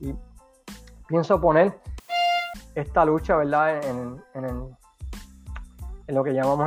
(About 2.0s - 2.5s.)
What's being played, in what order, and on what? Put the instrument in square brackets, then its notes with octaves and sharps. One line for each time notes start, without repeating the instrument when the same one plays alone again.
[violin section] F5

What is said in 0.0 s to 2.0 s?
Y pienso poner